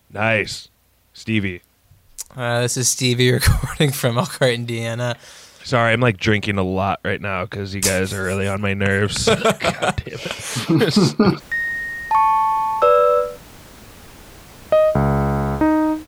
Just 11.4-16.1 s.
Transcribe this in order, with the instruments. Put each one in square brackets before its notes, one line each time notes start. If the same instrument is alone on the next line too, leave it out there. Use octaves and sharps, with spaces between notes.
[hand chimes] A#6
A5 C#6
B4 D5 E6
[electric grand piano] D#5
C#2
D#4